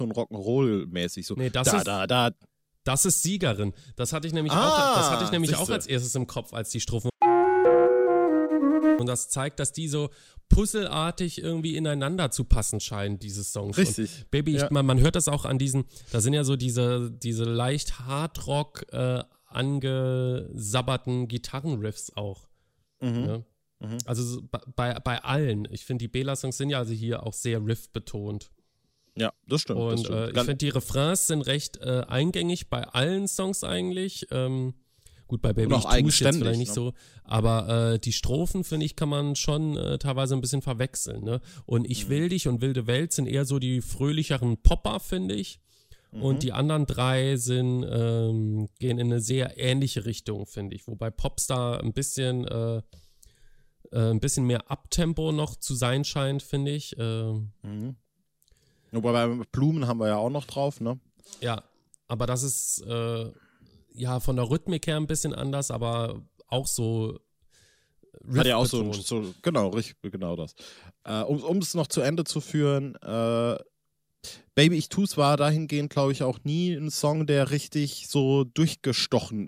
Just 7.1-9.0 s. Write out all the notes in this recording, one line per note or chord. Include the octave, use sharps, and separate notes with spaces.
F4 G#5
F#4
F4 B4
F#4
F4
D#4
D#4
C#4
D#4
D#4